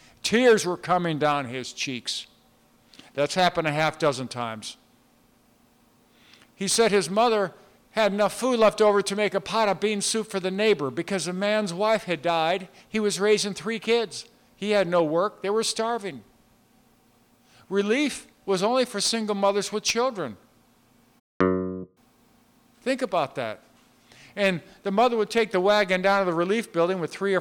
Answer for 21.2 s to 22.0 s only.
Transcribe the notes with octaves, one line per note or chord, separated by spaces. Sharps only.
F#2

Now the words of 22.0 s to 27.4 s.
Think about that. And the mother would take the wagon down to the relief building with three or